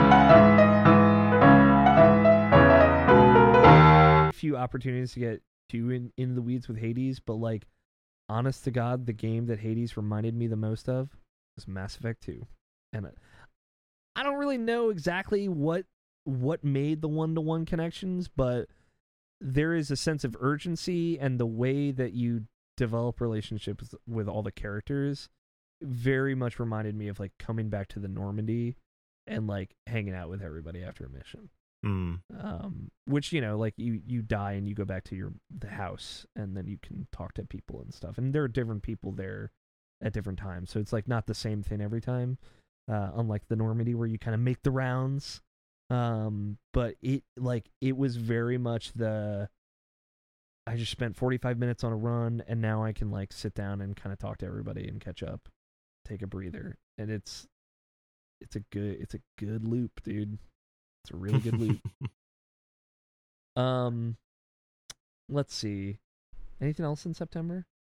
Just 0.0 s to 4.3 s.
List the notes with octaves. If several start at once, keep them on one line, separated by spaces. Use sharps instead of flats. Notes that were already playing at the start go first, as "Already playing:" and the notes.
Already playing: C#2 C#3 E3
F#5
G#2 E3 E5
D#5
G#2 E3
B4
C#2 C#3 E3 C#5
F#5
G#2 E3 E5
E5
E2 C#3 E3 C#5
E5
D#5
C#2 B2 B4
A#4
B4
D#2 D#3 A#4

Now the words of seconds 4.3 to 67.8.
few opportunities to get too in in the weeds with Hades, but like honest to God, the game that Hades reminded me the most of was Mass Effect Two, and I don't really know exactly what what made the one to one connections, but there is a sense of urgency and the way that you develop relationships with all the characters very much reminded me of like coming back to the Normandy and like hanging out with everybody after a mission. Mm. Um, which you know, like you you die and you go back to your the house and then you can talk to people and stuff. And there are different people there at different times, so it's like not the same thing every time. Uh, unlike the Normandy where you kind of make the rounds. Um, but it like it was very much the I just spent 45 minutes on a run and now I can like sit down and kind of talk to everybody and catch up, take a breather. And it's it's a good it's a good loop, dude. It's a really good loop. Um let's see. Anything else in September?